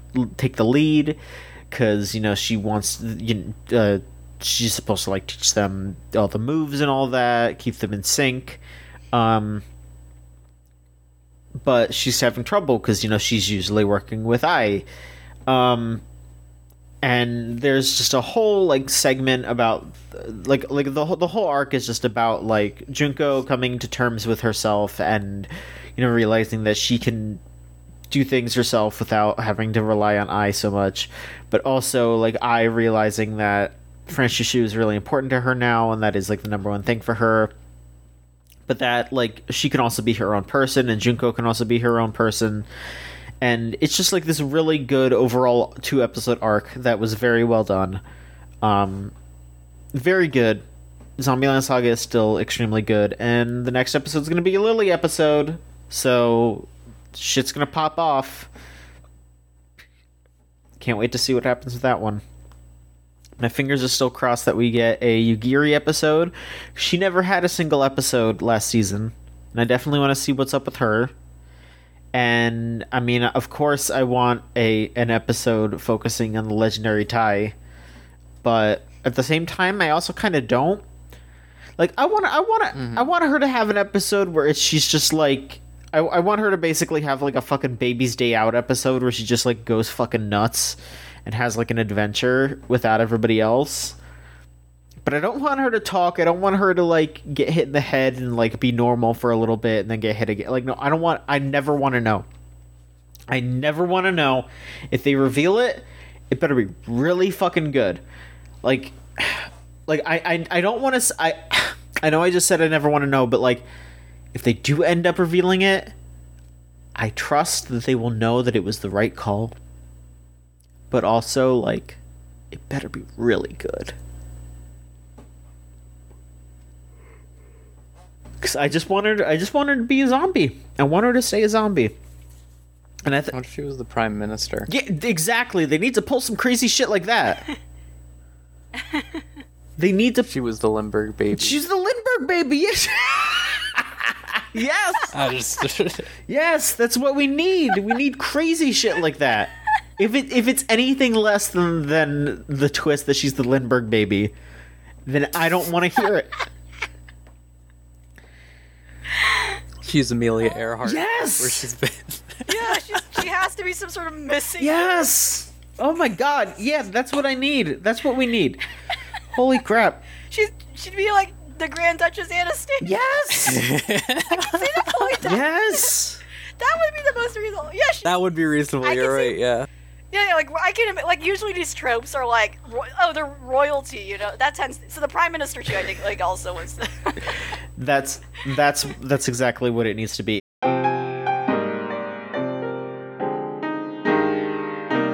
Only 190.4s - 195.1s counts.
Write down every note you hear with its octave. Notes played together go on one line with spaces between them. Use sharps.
C3 F3 C4 G5
G#5
G5
G#2 G3 A#3 D#5
D5
C3 F3 C4 D5
A#4
D3 F3 G#3 C4 G4
D#4
G2 D#3 G#3 D#4
C3 G3 A#3 D#4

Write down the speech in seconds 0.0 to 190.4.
take the lead because you know she wants you know, uh, she's supposed to like teach them all the moves and all that, keep them in sync. Um, but she's having trouble because you know she's usually working with Ai. Um, and there's just a whole like segment about like like the whole, the whole arc is just about like Junko coming to terms with herself and you know realizing that she can do things herself without having to rely on Ai so much but also like Ai realizing that French Shu is really important to her now and that is like the number one thing for her. But that like she can also be her own person and Junko can also be her own person. And it's just like this really good overall two episode arc that was very well done. Um very good. Zombieland saga is still extremely good and the next episode is going to be a lily episode so shit's going to pop off. Can't wait to see what happens with that one my fingers are still crossed that we get a Yugiri episode. She never had a single episode last season, and I definitely want to see what's up with her and I mean, of course, I want a an episode focusing on the legendary Tae, but at the same time, I also kind of don't. Like, I want, I want, to mm-hmm. I want her to have an episode where it's, she's just like, I, I want her to basically have like a fucking baby's day out episode where she just like goes fucking nuts and has like an adventure without everybody else. But I don't want her to talk. I don't want her to like get hit in the head and like be normal for a little bit and then get hit again. Like no, I don't want I never want to know. I never want to know if they reveal it, it better be really fucking good. Like like I I, I don't want to I I know I just said I never want to know, but like if they do end up revealing it, I trust that they will know that it was the right call. But also like it better be really good. Cause I just wanted, I just wanted to be a zombie. I want her to stay a zombie. And I, th- What if she was the prime minister? yeah, exactly. They need to pull some crazy shit like that. they need to. She was the Lindbergh baby. She's the Lindbergh baby. Yes. yes. Just Yes. That's what we need. We need crazy shit like that. If it if it's anything less than than the twist that she's the Lindbergh baby, then I don't want to hear it. she's Amelia Earhart. Yes! where she's been. Yeah, she's, she has to be some sort of missing. Yes. Oh my god. Yeah, that's what I need. That's what we need. Holy crap. She's she'd be like the Grand Duchess Anastasia. Yes. Like, that, yes. that would be the most reasonable. Yeah, she, that would be reasonable. I You're see- right. Yeah. Yeah, yeah, like I can like usually these tropes are like ro- oh they're royalty, you know. That tends so the prime minister too. I think like also was. That's that's that's exactly what it needs to be.